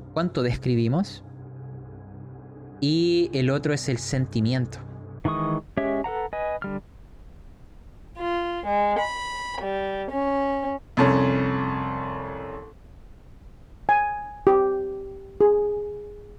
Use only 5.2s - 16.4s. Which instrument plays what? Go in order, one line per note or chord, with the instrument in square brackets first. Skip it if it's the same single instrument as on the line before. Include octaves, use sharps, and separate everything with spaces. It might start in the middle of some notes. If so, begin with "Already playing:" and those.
[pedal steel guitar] D#3 E3 G#3 C#6 D#6
G#3 C#4 G4 C#5 E5
A4 B4 F#5 A#5
B4 D#5 G#5
D3 G3 F6
[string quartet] F4
G#3
B5
G3
C#4
[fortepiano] C2 F2 C#4
[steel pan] G#5
G4
G#4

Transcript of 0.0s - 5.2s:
cuánto describimos. Y el otro es el sentimiento.